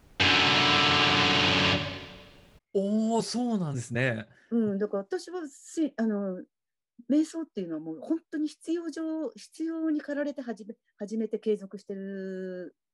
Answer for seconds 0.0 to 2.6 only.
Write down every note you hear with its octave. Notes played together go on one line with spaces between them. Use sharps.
F#2 D3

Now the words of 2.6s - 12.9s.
おお、そうなんですね。うん、だから私はしあの瞑想っていうのはもう本当に必要上必要に駆られて始め始めて継続してる